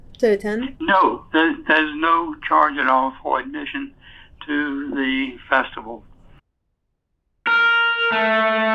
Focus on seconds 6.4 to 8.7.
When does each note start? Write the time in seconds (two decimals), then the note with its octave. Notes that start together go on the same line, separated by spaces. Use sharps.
7.47 A#4
8.12 A3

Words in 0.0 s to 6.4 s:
To attend? No, there's, there's no charge at all for admission to the festival.